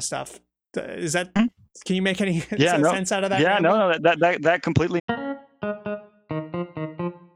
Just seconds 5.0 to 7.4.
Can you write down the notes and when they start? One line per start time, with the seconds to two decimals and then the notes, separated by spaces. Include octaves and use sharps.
5.09 A#3
5.17 C#4
5.63 G#3
5.86 G#3
6.31 D#3
6.54 F3
6.77 D#3
6.99 F3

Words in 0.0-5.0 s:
stuff is that mm-hmm. Can you make any yeah, no, sense out of that? Yeah, no, no, that, that that completely